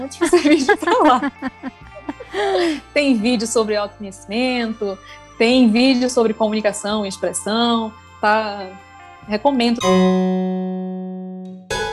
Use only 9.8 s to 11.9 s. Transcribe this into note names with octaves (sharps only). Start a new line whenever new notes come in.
F#3 B5 C6 D#6
A4 B4 G#5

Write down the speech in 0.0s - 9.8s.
muito de fazer vídeo pra lá. tem vídeo sobre autoconhecimento, tem vídeo sobre comunicação e expressão, tá? Recomendo